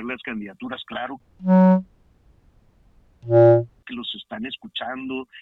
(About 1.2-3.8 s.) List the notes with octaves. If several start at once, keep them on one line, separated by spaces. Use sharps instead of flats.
F#3
A#2